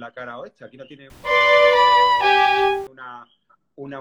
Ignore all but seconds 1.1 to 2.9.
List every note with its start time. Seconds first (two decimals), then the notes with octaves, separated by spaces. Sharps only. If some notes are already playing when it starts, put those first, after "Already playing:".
1.27 B4 D5 C6
1.75 B5
2.23 G4 G#5